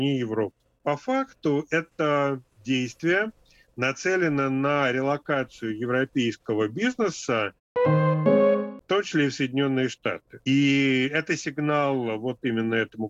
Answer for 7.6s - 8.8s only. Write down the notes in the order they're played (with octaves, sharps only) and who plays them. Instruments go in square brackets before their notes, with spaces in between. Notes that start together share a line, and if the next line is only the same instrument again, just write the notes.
[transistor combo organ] B4
[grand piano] D#3 [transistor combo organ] C5
[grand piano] G#3 C4 [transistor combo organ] C#5